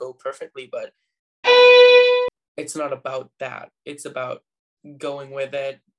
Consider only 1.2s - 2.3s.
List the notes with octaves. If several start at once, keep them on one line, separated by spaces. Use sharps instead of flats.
B4